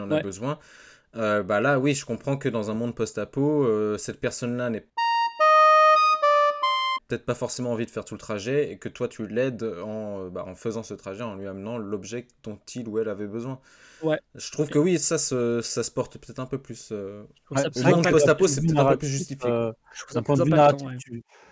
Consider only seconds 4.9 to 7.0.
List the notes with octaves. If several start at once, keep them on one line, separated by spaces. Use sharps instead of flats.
A#5
D#5
D#6
D5
C6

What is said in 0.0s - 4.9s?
en a besoin. Euh, bah là, oui, je comprends que dans un monde post-apo, euh, cette personne-là n'est